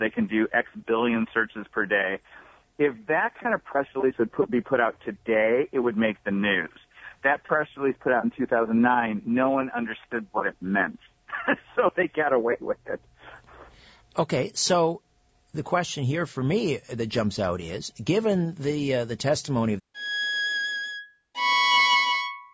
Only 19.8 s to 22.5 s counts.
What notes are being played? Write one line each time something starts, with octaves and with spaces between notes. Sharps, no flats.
G#6
B5 C#6